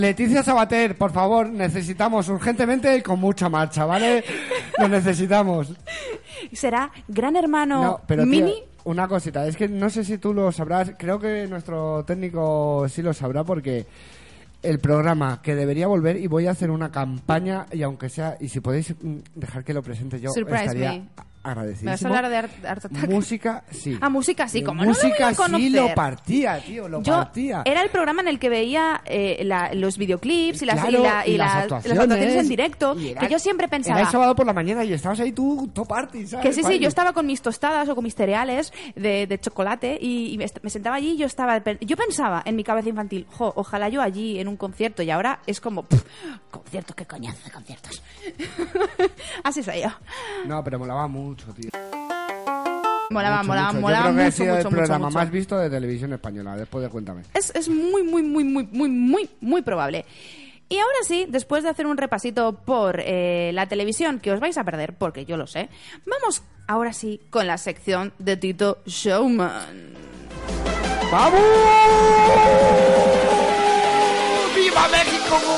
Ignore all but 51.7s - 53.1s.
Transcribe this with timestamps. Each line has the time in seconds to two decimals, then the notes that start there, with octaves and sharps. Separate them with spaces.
51.74 G3
51.93 D4
52.10 F4
52.29 G3
52.47 C#4
52.65 F4
52.84 A4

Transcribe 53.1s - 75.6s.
Molaba, mucho, molaba, mucho. molaba Yo creo que ha mucho, sido mucho, el programa mucho, mucho. más visto de televisión española, después de Cuéntame. Es, es muy, muy, muy, muy, muy, muy, muy probable. Y ahora sí, después de hacer un repasito por eh, la televisión, que os vais a perder, porque yo lo sé, vamos ahora sí con la sección de Tito Showman. ¡Vamos! ¡Viva México!